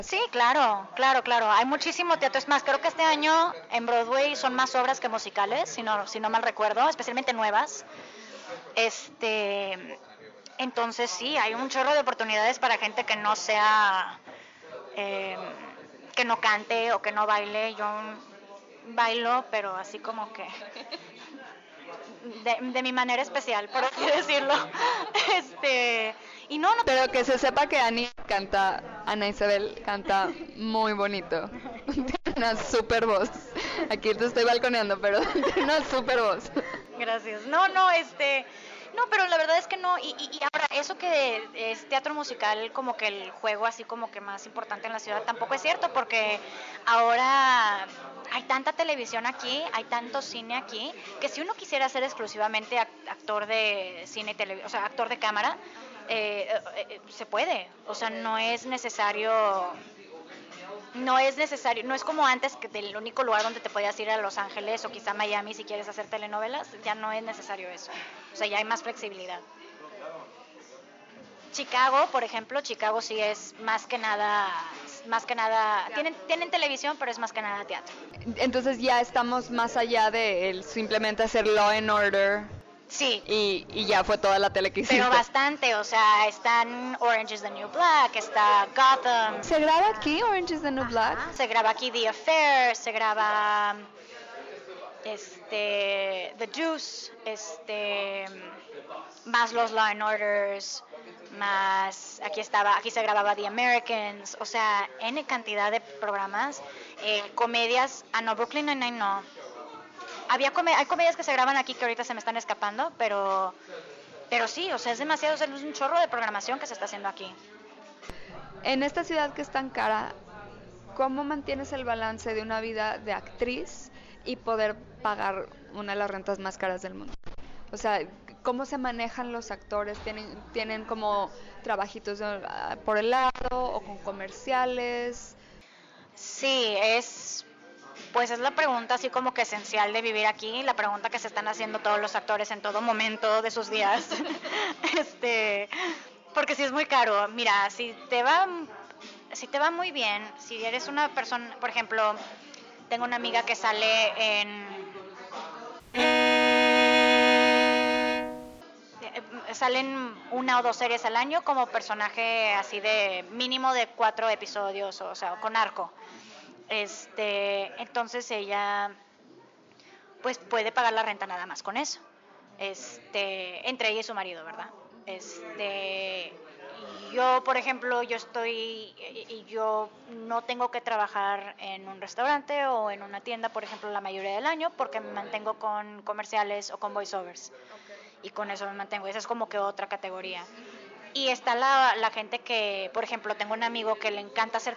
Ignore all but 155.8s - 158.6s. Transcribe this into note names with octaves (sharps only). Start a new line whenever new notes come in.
B3 D#4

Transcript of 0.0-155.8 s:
Sí, claro, claro, claro. Hay muchísimo teatro. Es más, creo que este año en Broadway son más obras que musicales, si no, si no mal recuerdo, especialmente nuevas. Este, entonces sí, hay un chorro de oportunidades para gente que no sea, eh, que no cante o que no baile. Yo bailo, pero así como que de, de, mi manera especial, por así decirlo. Este, y no, no. Pero que se sepa que Ani canta, Ana Isabel canta muy bonito. Tiene una super voz. Aquí te estoy balconeando, pero tiene una super voz. Gracias. No, no, este. No, pero la verdad es que no. Y, y, ahora, eso que es teatro musical, como que el juego así como que más importante en la ciudad, tampoco es cierto, porque ahora hay tanta televisión aquí, hay tanto cine aquí, que si uno quisiera ser exclusivamente actor de cine y televisión, o sea, actor de cámara, eh, eh, se puede. O sea, no es necesario no es necesario, no es como antes que el único lugar donde te podías ir a Los Ángeles o quizá Miami si quieres hacer telenovelas, ya no es necesario eso. O sea, ya hay más flexibilidad. Chicago, por ejemplo, Chicago sí es más que nada, más que nada, tienen, tienen televisión, pero es más que nada teatro. Entonces ya estamos más allá de el simplemente hacer Law and Order Sí. Y, y, ya fue toda la tele que hiciste. Pero bastante, o sea, están Orange is the New Black, está Gotham. ¿Se graba aquí Orange is the New Black? Ajá. Se graba aquí The Affair, se graba este The Juice, este más los Law and Orders, más aquí estaba, aquí se grababa The Americans, o sea, N cantidad de programas, eh, comedias, ah no, Brooklyn Nine-Nine no, había come hay comedias que se graban aquí que ahorita se me están escapando, pero pero sí, o sea, es demasiado, o sea, es un chorro de programación que se está haciendo aquí. En esta ciudad que es tan cara, ¿cómo mantienes el balance de una vida de actriz y poder pagar una de las rentas más caras del mundo? O sea, ¿cómo se manejan los actores? ¿Tienen, tienen como trabajitos por el lado o con comerciales? Sí, es pues es la pregunta así como que esencial de vivir aquí, la pregunta que se están haciendo todos los actores en todo momento de sus días. este, porque si es muy caro. Mira, si te va si te va muy bien, si eres una persona, por ejemplo, tengo una amiga que sale en